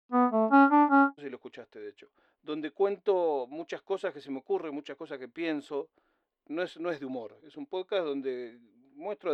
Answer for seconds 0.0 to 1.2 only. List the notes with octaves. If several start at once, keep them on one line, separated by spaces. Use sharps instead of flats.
B3
A3
C#4
D4
C#4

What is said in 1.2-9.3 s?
sé si lo escuchaste de hecho, donde cuento muchas cosas que se me ocurren, muchas cosas que pienso. No es, no es de humor, es un podcast donde muestro